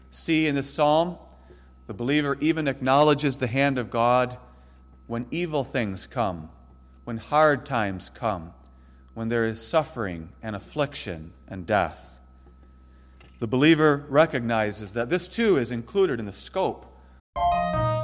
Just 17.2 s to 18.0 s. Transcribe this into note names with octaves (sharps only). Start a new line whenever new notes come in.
C2 D5 F5 A5 C6
F3 D#5
G2 A#2 D#4 D#6